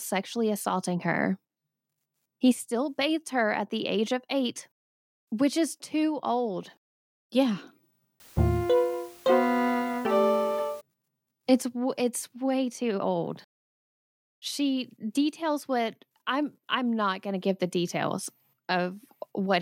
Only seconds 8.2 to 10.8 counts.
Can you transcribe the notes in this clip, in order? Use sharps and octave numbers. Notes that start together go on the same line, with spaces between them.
D#2 A2 F4
B4
B3 F#4 C5 F5
A3 G4 A4 D5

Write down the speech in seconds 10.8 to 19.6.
It's it's way too old. She details what I'm I'm not going to give the details of what